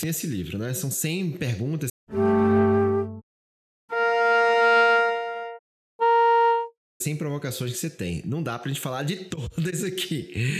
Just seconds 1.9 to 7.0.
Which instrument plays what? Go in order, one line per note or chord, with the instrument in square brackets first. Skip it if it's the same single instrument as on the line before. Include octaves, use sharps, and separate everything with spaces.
[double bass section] G2 A3 [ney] G4
[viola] A#4 F5
[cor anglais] A#4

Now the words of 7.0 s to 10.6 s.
100 provocações que você tem. Não dá pra gente falar de todas aqui.